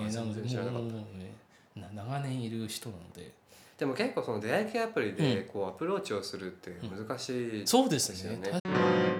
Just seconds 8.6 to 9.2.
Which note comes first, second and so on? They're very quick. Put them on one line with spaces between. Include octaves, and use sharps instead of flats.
F#3 D3 G#2 B2 F3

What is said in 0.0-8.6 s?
あなのでもうねな長年いる人なのででも結構その出会い系アプリでこうアプローチをするって難しい、そうですねですよね。